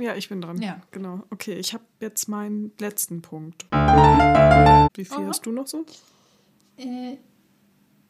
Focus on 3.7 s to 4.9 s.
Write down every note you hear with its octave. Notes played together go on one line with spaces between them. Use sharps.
D2
G5
D3 A#5
A5
D3
F5
D2 E5
D3 F5
A5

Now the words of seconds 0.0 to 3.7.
Ja, ich bin dran. Ja. Genau. Okay, ich habe jetzt meinen letzten Punkt.